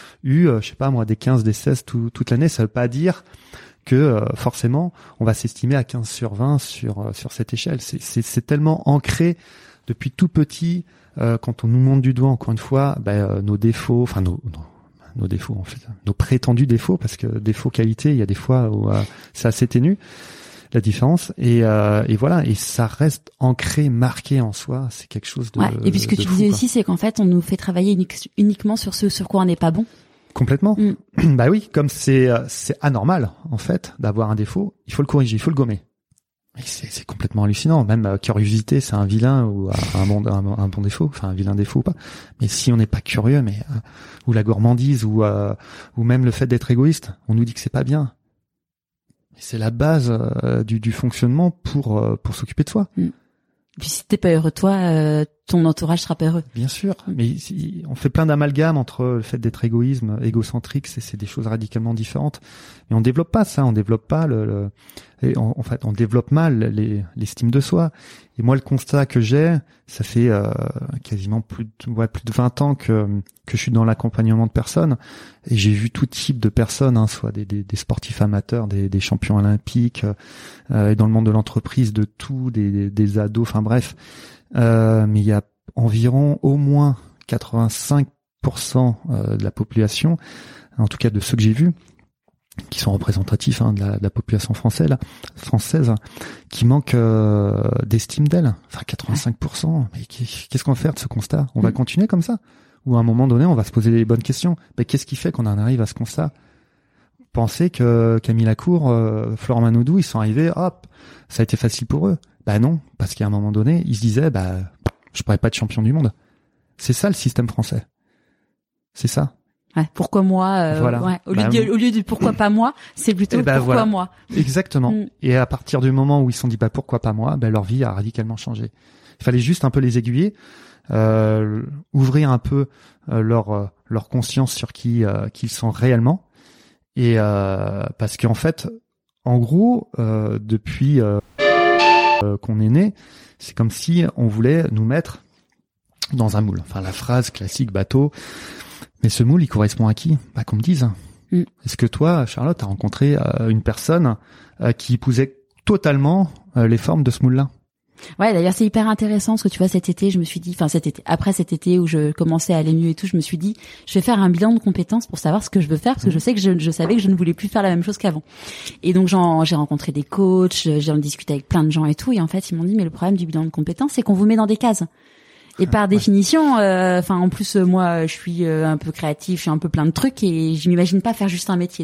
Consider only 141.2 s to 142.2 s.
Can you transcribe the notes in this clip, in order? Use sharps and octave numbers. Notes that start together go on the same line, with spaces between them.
F4 G#4 D5
A5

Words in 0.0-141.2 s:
eu, euh, je sais pas moi, des 15, des 16 toute l'année, ça veut pas dire que euh, forcément on va s'estimer à 15 sur 20 sur euh, sur cette échelle. C'est tellement ancré depuis tout petit quand on nous montre du doigt encore une fois ben, nos défauts, enfin nos, nos défauts en fait, nos prétendus défauts parce que défauts qualité, il y a des fois où c'est assez ténu la différence et, euh, et voilà et ça reste ancré marqué en soi c'est quelque chose de ouais. et puis ce que tu disais aussi c'est qu'en fait on nous fait travailler uniquement sur ce sur quoi on n'est pas bon complètement mm. bah oui comme c'est euh, c'est anormal en fait d'avoir un défaut il faut le corriger il faut le gommer c'est complètement hallucinant. Même euh, curiosité, c'est un vilain ou un bon, un, bon défaut, enfin un vilain défaut ou pas. Mais si on n'est pas curieux, mais euh, ou la gourmandise ou euh, ou même le fait d'être égoïste, on nous dit que c'est pas bien. C'est la base euh, du, du, fonctionnement pour euh, pour s'occuper de soi. Mm. Puis si t'es pas heureux toi, euh, ton entourage sera pas heureux. Bien sûr, mais on fait plein d'amalgames entre le fait d'être égoïsme, égocentrique, c'est des choses radicalement différentes. Mais on développe pas ça, on développe pas le, le et en fait on développe mal l'estime de soi. Et moi le constat que j'ai, ça fait euh, quasiment plus de, ouais, plus de 20 ans que que je suis dans l'accompagnement de personnes et j'ai vu tout type de personnes, hein, soit des, des, sportifs amateurs, des, des champions olympiques, euh, et dans le monde de l'entreprise de tout, des, des, ados, enfin bref. Euh, mais il y a environ au moins 85% euh, de la population, en tout cas de ceux que j'ai vus, qui sont représentatifs hein, de, la, de, la, population française, là, française qui manquent euh, d'estime d'elle. Enfin, 85%. Mais qu'est-ce qu'on va faire de ce constat? On va mm. continuer comme ça? Ou à un moment donné, on va se poser les bonnes questions. Mais qu'est-ce qui fait qu'on en arrive à ce constat? Pensez que Camille Lacour, euh, Florent Manoudou, ils sont arrivés, hop, ça a été facile pour eux. Bah non, parce qu'à un moment donné, ils se disaient, bah, je pourrais pas être champion du monde. C'est ça le système français. C'est ça. Ouais, pourquoi moi euh, ouais, au, lieu bah, de, au lieu de pourquoi pas moi, c'est plutôt eh ben, pourquoi moi. Exactement. Mm. Et à partir du moment où ils se sont dit bah pourquoi pas moi, bah, leur vie a radicalement changé. Il fallait juste un peu les aiguiller. euh, ouvrir un peu euh, leur euh, leur conscience sur qui qu'ils sont réellement et parce qu'en fait en gros depuis